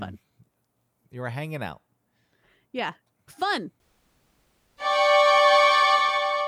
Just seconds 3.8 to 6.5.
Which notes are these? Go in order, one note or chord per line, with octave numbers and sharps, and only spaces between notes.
D5 G5 C#6